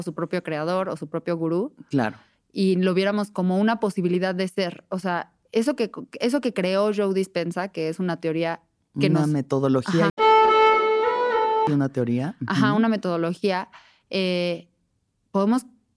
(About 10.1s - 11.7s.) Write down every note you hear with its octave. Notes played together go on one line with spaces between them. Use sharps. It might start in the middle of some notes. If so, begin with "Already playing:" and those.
A4
A4
A4
B4
A4